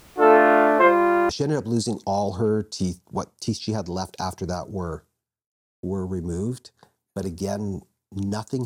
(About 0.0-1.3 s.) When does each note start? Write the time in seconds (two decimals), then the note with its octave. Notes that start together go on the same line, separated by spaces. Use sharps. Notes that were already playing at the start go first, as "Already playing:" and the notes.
0.19 A3 D4 F4 A4
0.79 G3 F4 C5